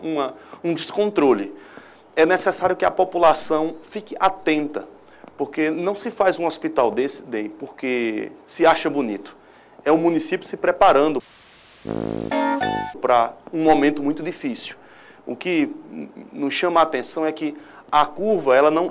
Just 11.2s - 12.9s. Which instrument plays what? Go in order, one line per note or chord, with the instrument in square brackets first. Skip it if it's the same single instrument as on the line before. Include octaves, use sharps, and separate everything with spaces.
[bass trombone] A1
[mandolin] A#3 D#4 A5 [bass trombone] C#4
[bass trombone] G#1 [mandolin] F#5 A5